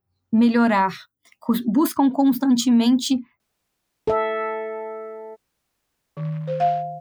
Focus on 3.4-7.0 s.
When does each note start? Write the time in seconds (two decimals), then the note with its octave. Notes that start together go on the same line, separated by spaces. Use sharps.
4.07 A4 E5
6.17 D#3
6.47 C5
6.60 F5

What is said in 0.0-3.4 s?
melhorar, buscam constantemente